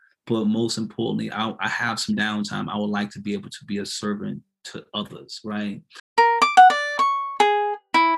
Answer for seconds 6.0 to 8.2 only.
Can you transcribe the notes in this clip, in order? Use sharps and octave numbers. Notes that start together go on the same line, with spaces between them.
A#4
D6
F#5
D5
C#6
G#4
E4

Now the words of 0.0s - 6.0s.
But most importantly, I, I have some downtime. I would like to be able to be a servant to others, right?